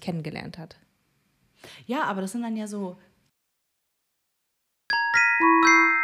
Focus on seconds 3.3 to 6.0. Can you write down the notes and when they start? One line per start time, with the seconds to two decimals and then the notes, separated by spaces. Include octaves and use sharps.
4.90 A#5 G#6
5.14 F6 A#6 B6 D#7
5.40 E4 B5 C#6
5.63 E6 G6 C7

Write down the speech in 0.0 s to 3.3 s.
kennengelernt hat. Ja, aber das sind dann ja so,